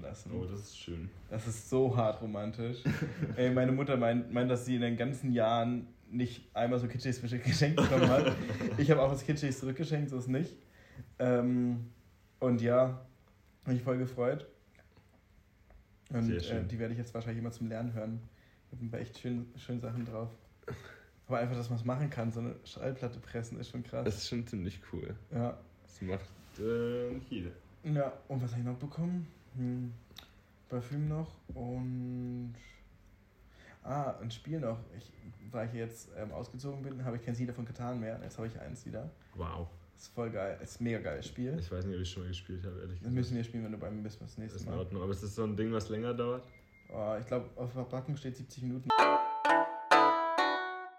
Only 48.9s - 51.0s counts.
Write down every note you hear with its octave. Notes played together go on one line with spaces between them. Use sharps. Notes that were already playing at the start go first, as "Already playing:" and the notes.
Already playing: A4
B2 A3 D4
E3 D4
D3 B3 D4 E4
E3 D4 F#4